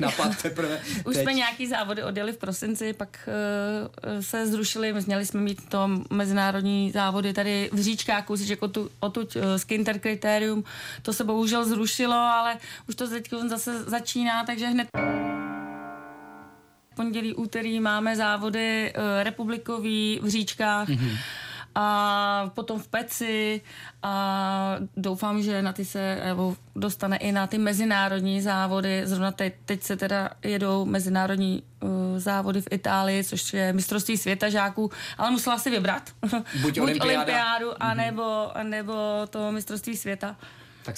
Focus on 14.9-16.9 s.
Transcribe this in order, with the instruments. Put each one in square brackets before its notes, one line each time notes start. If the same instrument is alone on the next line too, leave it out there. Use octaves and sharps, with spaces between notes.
[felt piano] C#2 D3 D4 D#5 F5 C#7